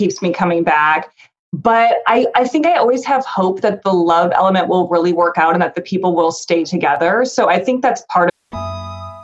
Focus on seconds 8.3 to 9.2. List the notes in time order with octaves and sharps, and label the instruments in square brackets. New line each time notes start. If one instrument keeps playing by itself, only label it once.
[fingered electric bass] F#2 A#3 [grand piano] E5 G#5 B5 [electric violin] D#6